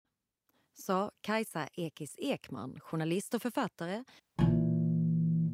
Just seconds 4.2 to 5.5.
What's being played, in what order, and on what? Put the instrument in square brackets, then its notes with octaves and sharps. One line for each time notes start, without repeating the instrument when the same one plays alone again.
[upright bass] A#2 E3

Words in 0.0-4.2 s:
Sa Kajsa Ekis Ekman, journalist och författare,